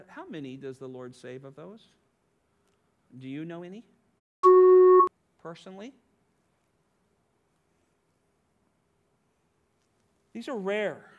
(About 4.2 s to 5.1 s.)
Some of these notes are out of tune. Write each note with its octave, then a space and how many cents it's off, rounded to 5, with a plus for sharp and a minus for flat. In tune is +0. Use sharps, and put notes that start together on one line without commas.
F#4 -10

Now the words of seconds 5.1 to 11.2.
personally? These are rare.